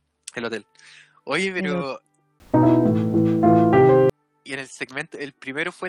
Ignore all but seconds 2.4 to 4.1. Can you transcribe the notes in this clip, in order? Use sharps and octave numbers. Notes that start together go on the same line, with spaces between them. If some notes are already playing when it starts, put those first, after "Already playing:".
B2 D#4
E4
A2 E3
A2 E3
A2 E3 F4
C3 D#3 G4
C5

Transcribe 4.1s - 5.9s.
Y en el segmento, el primero fue